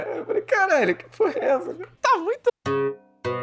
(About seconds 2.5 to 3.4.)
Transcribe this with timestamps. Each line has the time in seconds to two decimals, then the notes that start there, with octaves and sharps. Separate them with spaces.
2.66 C#3
3.25 B2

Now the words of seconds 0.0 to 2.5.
Eu falei, caralho, que porra é essa? tá muito